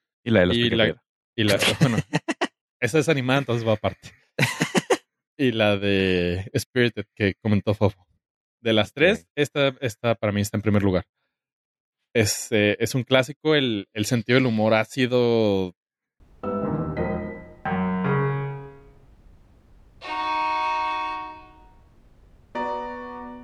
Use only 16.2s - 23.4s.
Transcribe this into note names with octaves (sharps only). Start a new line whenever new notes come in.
G#2 G3 B3 E5 E6
E2 A#2 D3 D#3
D#2
E1 F3 A#4 D#5 B6
F#2
C#3
D#4 F#4
B3 F#4 D5 A#5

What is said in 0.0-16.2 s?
Y la de los y la, y la, bueno, esa es animada, entonces va aparte. Y la de Spirited, que comentó Fofo. De las tres, esta, esta para mí está en primer lugar. Es, eh, es un clásico, el, el sentido del humor ácido